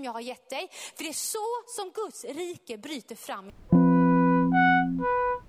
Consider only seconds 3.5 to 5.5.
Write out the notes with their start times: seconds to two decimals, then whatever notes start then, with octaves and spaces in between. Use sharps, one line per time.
3.72 F3 C4 B4
4.53 F#5
5.01 B4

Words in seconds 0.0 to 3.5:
jag har gett dig. För det är så som Guds rike bryter fram